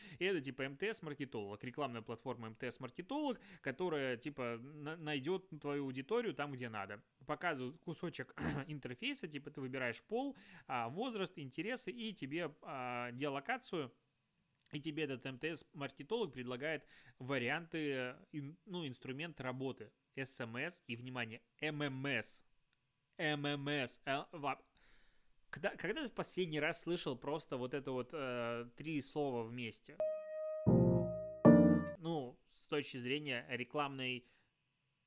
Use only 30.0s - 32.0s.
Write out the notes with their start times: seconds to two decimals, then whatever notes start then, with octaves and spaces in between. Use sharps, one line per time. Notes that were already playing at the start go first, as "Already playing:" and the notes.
Already playing: D#5
30.66 C2 A#2 F3
31.45 F2 D#3 A#3 D4 D5